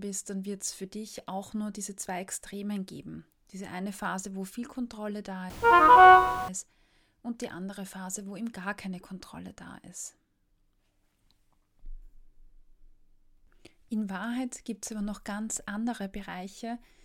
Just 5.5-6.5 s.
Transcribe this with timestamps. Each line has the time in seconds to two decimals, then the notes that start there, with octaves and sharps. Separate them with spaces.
5.64 A#4
5.72 F4
5.80 D#4
5.88 B4
5.96 F#4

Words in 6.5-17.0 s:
ist und die andere Phase, wo eben gar keine Kontrolle da ist. In Wahrheit gibt es aber noch ganz andere Bereiche,